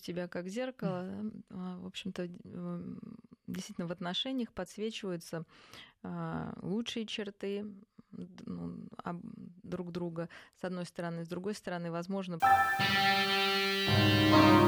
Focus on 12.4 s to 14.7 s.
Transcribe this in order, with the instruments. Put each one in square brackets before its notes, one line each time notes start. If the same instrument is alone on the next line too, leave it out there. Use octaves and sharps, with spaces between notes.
[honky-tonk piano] G5 E6 A6
[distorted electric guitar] G3 G4
[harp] C#2 G#2 B2
[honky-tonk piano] C#4 D#4 C6 [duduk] F4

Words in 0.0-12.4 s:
тебя как зеркало. А, в общем-то, действительно в отношениях подсвечиваются а, лучшие черты, ну, друг друга, с одной стороны. С другой стороны, возможно